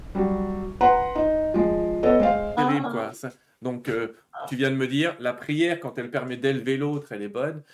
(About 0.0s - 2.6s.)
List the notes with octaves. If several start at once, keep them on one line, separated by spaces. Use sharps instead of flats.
F#3 G3
B4 F#5 A#5 C6
D#4
F3 G#3
B3 A4 C#5 D#5
G#3 C5 F5